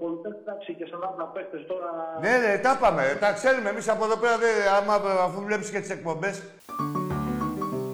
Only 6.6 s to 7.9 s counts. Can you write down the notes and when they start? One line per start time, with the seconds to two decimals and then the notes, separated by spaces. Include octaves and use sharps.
6.69 D6
6.79 D3 C#6
6.95 F#3 C#6
7.10 D2 D6
7.26 B3
7.41 D#3 C#6
7.56 G3
7.61 C#6
7.72 C3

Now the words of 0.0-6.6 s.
πολιτέ, εντάξει και 40 παίχτες τώρα. Ναι, ναι, τα πάμε. Τα ξέρουμε εμείς από εδώ πέρα. Δεν, άμα, αφού βλέπεις και τις εκπομπές.